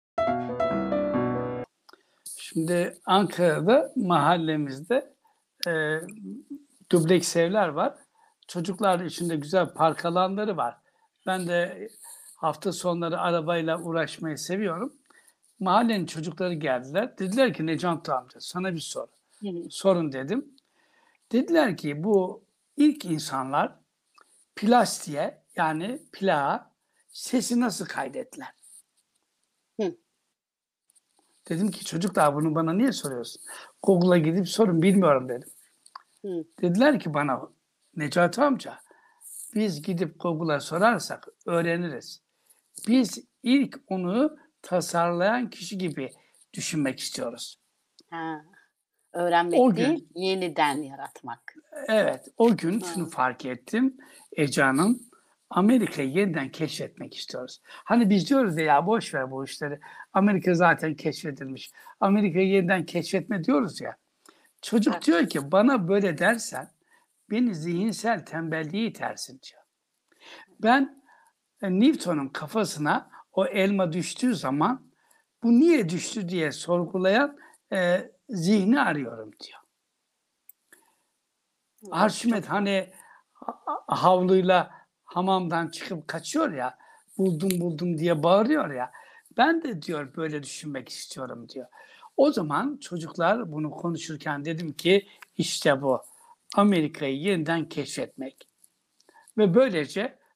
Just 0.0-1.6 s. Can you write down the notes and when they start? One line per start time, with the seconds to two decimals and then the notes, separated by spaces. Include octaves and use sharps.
0.18 E5
0.27 B2 F5
0.49 B3
0.60 E5
0.71 C2
0.92 D4 D5
1.14 B2
1.35 B3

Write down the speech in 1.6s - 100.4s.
Şimdi Ankara'da mahallemizde e, dubleks evler var. Çocuklar içinde güzel park alanları var. Ben de hafta sonları arabayla uğraşmayı seviyorum. Mahallenin çocukları geldiler. Dediler ki Necati amca sana bir soru. Sorun dedim. Dediler ki bu ilk insanlar plastiğe yani plağa sesi nasıl kaydettiler? Hı. Dedim ki çocuklar bunu bana niye soruyorsun? Google'a gidip sorun bilmiyorum dedim. Hı. Dediler ki bana Necati amca biz gidip Google'a sorarsak öğreniriz. Biz ilk onu tasarlayan kişi gibi düşünmek istiyoruz. Ha. Öğrenmek O gün- değil, yeniden yaratmak. Evet o gün Ha. şunu fark ettim Ece Hanım Amerika'yı yeniden keşfetmek istiyoruz. Hani biz diyoruz ya, ya boş ver bu işleri. Amerika zaten keşfedilmiş. Amerika'yı yeniden keşfetme diyoruz ya. Çocuk Evet. diyor ki bana böyle dersen beni zihinsel tembelliğe itersin diyor. Ben e, Newton'un kafasına o elma düştüğü zaman bu niye düştü diye sorgulayan e, zihni arıyorum diyor. Arşimet hani ha- havluyla hamamdan çıkıp kaçıyor ya buldum buldum diye bağırıyor ya ben de diyor böyle düşünmek istiyorum diyor. O zaman çocuklar bunu konuşurken dedim ki işte bu Amerika'yı yeniden keşfetmek. Ve böylece